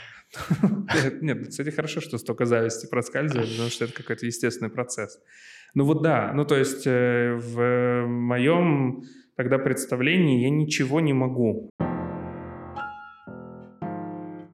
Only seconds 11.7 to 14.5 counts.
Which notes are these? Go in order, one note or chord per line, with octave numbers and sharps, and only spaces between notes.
F1 E2 F3 D#4 G5
G#5 E6 F6
E1
G#2 D#3 F3 F5